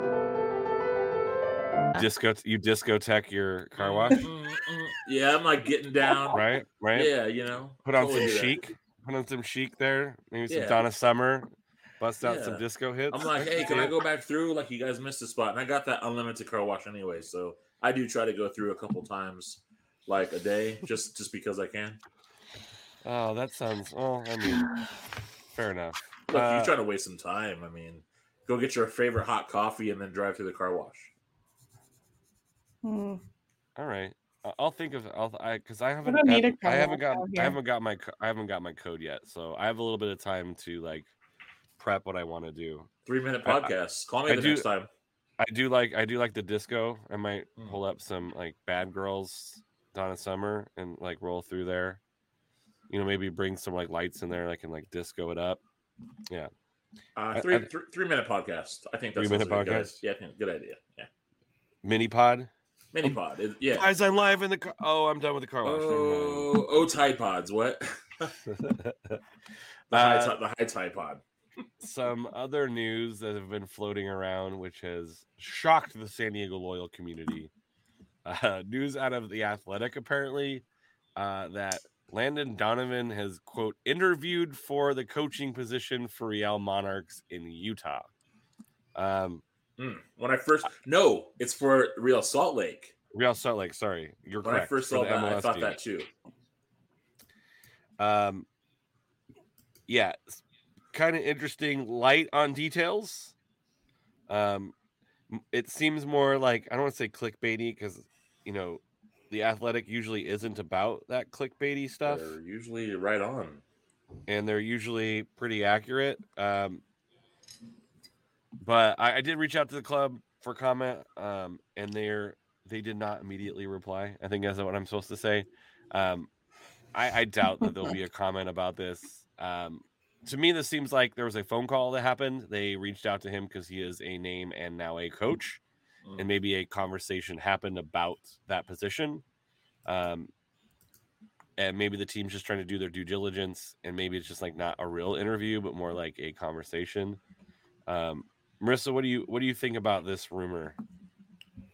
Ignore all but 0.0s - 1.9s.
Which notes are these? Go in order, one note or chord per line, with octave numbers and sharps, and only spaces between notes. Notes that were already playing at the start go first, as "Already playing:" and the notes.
Already playing: C2 C3 G3 B3 F4 B4
A4
A4
G4
A4
B4
G4
A4
C5
D5
E5
D3 A3 D4 F4 F5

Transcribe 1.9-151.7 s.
you disco you discotheque your car wash, mm, mm. yeah, I'm like getting down, right? Right. Yeah, you know, Put on totally some chic. Put on some chic there. Maybe some Yeah. Donna Summer. Bust out some disco hits. I'm like, hey, can I go back through? Like, you guys missed a spot, and I got that unlimited car wash anyway, so I do try to go through a couple times, like a day, just just because I can. Oh, that sounds. Well, I mean, fair enough. Look, Uh, you're trying to waste some time. I mean, go get your favorite hot coffee and then drive through the car wash. Hmm. all right. I- I'll think of I'll I because I haven't about got, I haven't got I haven't got my I haven't got my code yet, so I have a little bit of time to like prep what I want to do. Three minute I- I- podcast. Call me I the do- next time. I do like I do like the disco. I might Hmm. pull up some like Bad Girls Donna Summer and like roll through there. You know, maybe bring some like lights in there. I can like disco it up. Yeah. Uh, three, I- three, three minute podcast. I think that's Three minute that's a good- podcast? Yeah, good idea. Yeah, Mini pod. Mini pod. It- yeah. Guys, I'm live in the car. Oh, I'm done with the car wash. Oh, oh, Tide Pods. What? the, high Uh, the high Tide Pod. some other news that have been floating around, which has shocked the San Diego loyal community. Uh, news out of the Athletic, apparently, uh, that Landon Donovan has quote interviewed for the coaching position for Real Monarchs in Utah. Um, Mm. When I first, no, it's for Real Salt Lake. Real Salt Lake. Sorry, you're When I first saw that, I thought that too. Um, yeah, kind of interesting. Light on details. Um, it seems more like I don't want to say clickbaity because you know the athletic usually isn't about that clickbaity stuff, They're usually right on. and they're usually pretty accurate. Um, but I, I did reach out to the club for comment, um, and they're they did not immediately reply. I think that's what I'm supposed to say. Um, I, I doubt that there'll be a comment about this. Um, to me, this seems like there was a phone call that happened. They reached out to him because he is a name and now a coach, Mm. and maybe a conversation happened about that position. Um, and maybe the team's just trying to do their due diligence, and maybe it's just like not a real interview, but more like a conversation. Um, Marissa, what do you what do you think about this rumor?